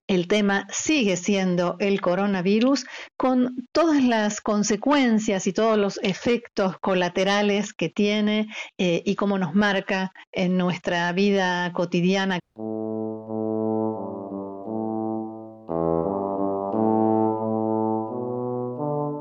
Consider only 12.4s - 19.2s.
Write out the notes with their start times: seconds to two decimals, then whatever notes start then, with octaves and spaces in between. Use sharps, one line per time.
12.58 A2
13.28 A2
13.96 G2
14.30 G2
14.65 A2
15.68 E2
16.03 G2
16.38 G2
16.72 A2
17.40 A2
18.09 B2
18.78 D3